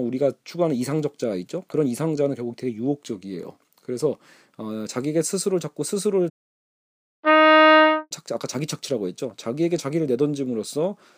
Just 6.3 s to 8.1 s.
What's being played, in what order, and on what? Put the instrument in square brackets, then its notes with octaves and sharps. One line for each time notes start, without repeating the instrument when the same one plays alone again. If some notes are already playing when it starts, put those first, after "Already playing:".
[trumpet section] D#4